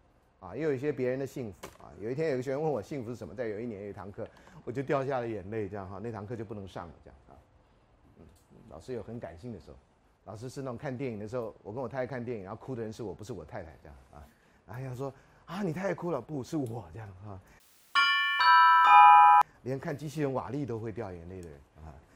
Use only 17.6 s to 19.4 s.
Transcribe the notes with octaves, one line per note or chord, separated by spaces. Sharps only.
C#6 F6 A6 D7 F#7
B5 E6 G6
G#5 B5 D#6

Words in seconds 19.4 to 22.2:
连看机器人瓦力都会掉眼泪的人啊。